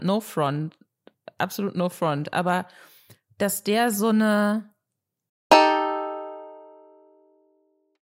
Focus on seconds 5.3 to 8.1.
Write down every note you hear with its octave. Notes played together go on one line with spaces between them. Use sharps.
D#4 G4 A4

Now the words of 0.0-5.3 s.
No front. Absolut no front. Aber dass der so eine,